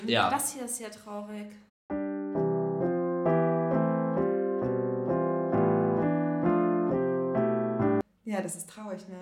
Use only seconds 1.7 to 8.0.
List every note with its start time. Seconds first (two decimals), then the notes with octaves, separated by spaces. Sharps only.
1.90 G3 D4 G4
2.35 C3 E3 G3
2.80 F3 C4 F4
3.25 E3 B3 E4 G4
3.71 E3 A3 C4
4.16 G3 C4 F4
4.62 B2 G3 C4
5.07 E3 G3 C4 F4
5.52 A2 E3 G3 B3 F4
5.98 E3 B3 D4
6.43 F3 A3 D4 F4
6.89 C3 F3 C4 G4
7.34 B2 A3 E4 G4
7.79 A2 G3 D4 G4